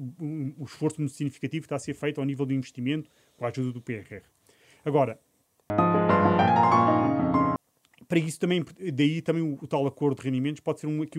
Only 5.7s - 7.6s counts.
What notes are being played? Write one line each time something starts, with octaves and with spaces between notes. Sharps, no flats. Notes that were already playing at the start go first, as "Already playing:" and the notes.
Already playing: G#2
F3 D#6
G#3
G2 C6
F3
A#2 G5
G#5
A#2 A#5
C6
A#2 C#6
D#4
C#3
F2
C#3 C6